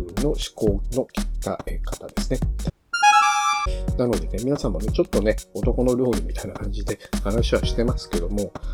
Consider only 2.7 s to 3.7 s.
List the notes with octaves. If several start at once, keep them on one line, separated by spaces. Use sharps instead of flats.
F6
G#5
E6
D6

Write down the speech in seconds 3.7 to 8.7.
なのでね、皆さんもね、ちょっとね、男の料理みたいな感じで話はしてますけども、